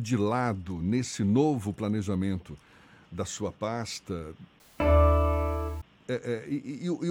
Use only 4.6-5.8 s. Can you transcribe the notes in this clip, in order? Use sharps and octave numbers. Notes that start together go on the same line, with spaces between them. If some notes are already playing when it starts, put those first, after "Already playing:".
D#2 D4 E4 A4 D5